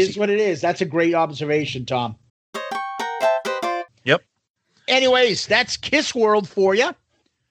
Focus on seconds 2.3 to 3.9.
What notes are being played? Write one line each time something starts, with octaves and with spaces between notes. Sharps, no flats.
C5 C#5 D#5
G5 C#6
A#4 F#5 G5 A#5
C5 E5 G5 A5
G4 B4 C5 D#5
F4 C5 D5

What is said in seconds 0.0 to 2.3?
is what it is. That's a great observation, Tom.